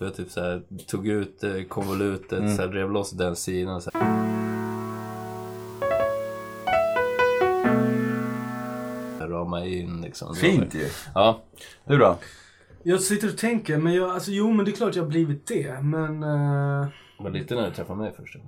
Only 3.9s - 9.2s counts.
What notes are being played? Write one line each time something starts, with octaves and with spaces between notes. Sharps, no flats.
E4
A2 F#3 A3 F#4
C#5
E5
C#5
F#5
E5
B4
B4
F#4
B2 A3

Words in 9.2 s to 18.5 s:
här, ramade in liksom. Fint ju. Ja. Du då? Jag sitter och tänker, men jag, alltså jo men det är klart jag har blivit det. Men... Det var lite när du träffade mig först.